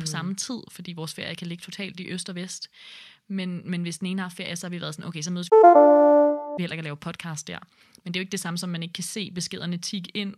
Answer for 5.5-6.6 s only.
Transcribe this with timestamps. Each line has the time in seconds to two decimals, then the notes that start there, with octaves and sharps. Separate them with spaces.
5.52 A4
5.63 F4
5.75 D4